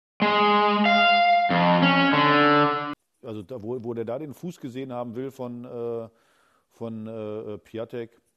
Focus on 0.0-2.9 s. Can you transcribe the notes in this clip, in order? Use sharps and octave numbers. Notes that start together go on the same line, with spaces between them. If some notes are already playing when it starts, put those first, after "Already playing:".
G#3
F5
F2
C#4
D3